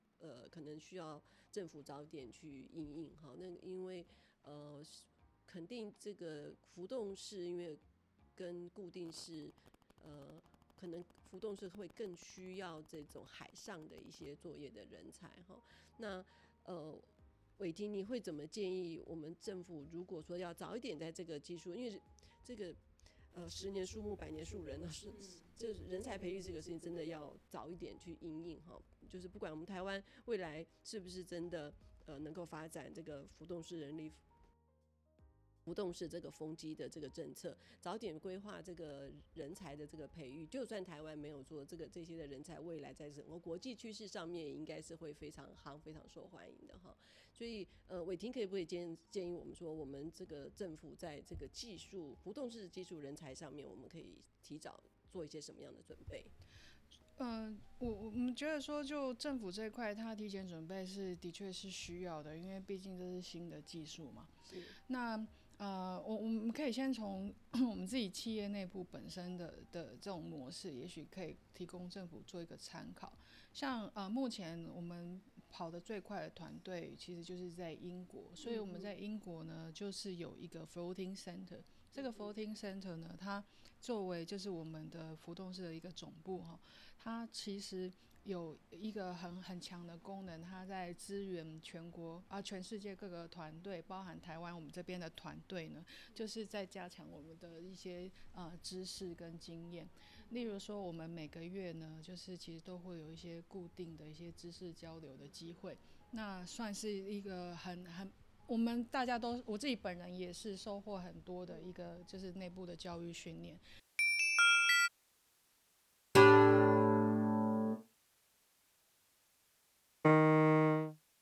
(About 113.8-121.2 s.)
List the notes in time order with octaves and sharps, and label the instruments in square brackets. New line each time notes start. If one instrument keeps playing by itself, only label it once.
[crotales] D7
E7
F6
B6
[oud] A2 D4 G4
[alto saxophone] D#3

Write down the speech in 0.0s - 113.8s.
呃，可能需要政府早点去应应哈。那因为呃，肯定这个浮动式因为跟固定式呃，可能浮动式会更需要这种海上的一些作业的人才哈。那呃，伟霆你会怎么建议我们政府？如果说要早一点在这个技术，因为这个。呃，十年树木，百年树人呢，是这人才培育这个事情，真的要早一点去应应哈。就是不管我们台湾未来是不是真的呃能够发展这个浮动式人力。浮动式这个风机的这个政策，早点规划这个人才的这个培育，就算台湾没有做这个这些的人才，未来在整个国际趋势上面，应该是会非常夯、非常受欢迎的哈。所以，呃，伟霆可以不可以建建议我们说，我们这个政府在这个技术浮动式技术人才上面，我们可以提早做一些什么样的准备？嗯，我我们觉得说，就政府这一块，它提前准备是的确是需要的，因为毕竟这是新的技术嘛。是。那。呃，我我们可以先从我们自己企业内部本身的的这种模式，也许可以提供政府做一个参考。像呃，目前我们 跑得最快的团队，其实就是在英国，所以我们在英国呢，就是有一个 floating center。这个 floating center 呢，它 作为就是我们的浮动式的一个总部哈，它其实。有一个很很强的功能，它在支援全国啊，全世界各个团队，包含台湾我们这边的团队呢，就是在加强我们的一些呃知识跟经验。例如说，我们每个月呢，就是其实都会有一些固定的一些知识交流的机会，那算是一个很很。我们大家都，我自己本人也是收获很多的一个，就是内部的教育训练。